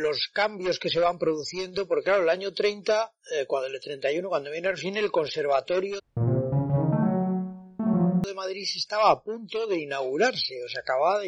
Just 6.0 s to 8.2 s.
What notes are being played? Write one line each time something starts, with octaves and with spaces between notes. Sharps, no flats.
A#2
C3
C#3
C#3
D#3
A3
F#3
A3
F#3
F3
F#3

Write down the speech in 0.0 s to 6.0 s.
los cambios que se van produciendo, porque claro, el año 30, eh, cuando el 31, cuando viene al fin, el Conservatorio